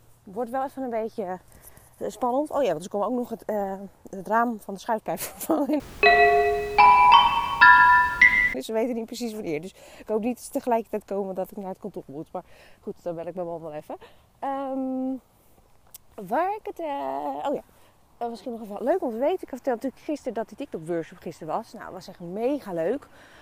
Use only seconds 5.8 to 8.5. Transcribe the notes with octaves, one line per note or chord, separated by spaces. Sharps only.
G#4 F5
G#5 B5
A#5 C#6
B5 F6 G#6 A6
B6 C7